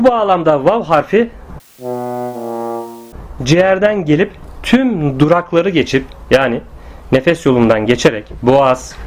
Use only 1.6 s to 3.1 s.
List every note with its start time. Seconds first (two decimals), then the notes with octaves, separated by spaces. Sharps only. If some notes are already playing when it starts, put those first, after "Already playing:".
1.81 B2
2.34 A#2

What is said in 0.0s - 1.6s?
bağlamda vav harfi